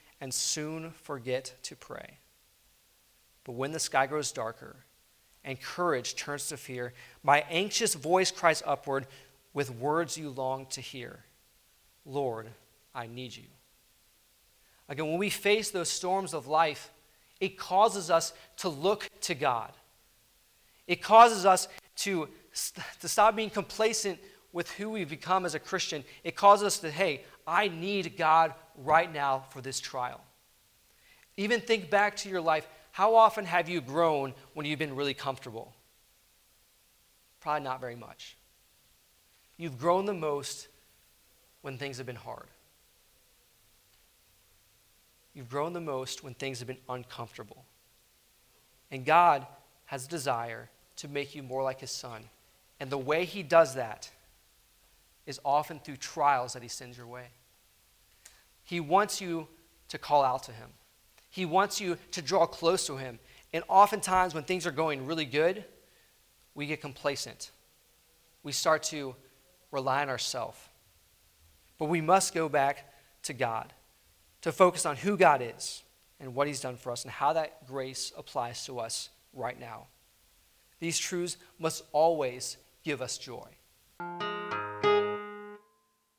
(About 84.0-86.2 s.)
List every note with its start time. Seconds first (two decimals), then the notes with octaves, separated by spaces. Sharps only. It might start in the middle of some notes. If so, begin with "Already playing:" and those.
Already playing: F3
84.20 G#3
84.51 G#2
84.83 G#3 G#4